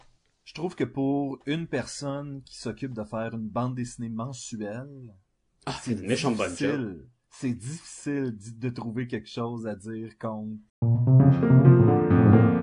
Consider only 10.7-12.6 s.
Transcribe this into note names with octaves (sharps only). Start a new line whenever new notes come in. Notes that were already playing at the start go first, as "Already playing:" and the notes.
A#2
B2
C3
F2 C#3
A#3
C3
C#3
C3 F3
A2
D3
F2 G#2
A2
G#2
A2 A#3